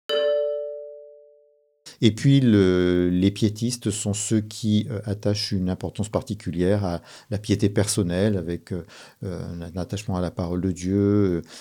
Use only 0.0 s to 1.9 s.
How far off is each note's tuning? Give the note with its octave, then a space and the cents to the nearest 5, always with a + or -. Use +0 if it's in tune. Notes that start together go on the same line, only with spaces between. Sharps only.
A4 +0 D5 -5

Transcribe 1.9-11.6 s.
Et puis les piétistes sont ceux qui attachent une importance particulière à la piété personnelle, avec un attachement à la parole de Dieu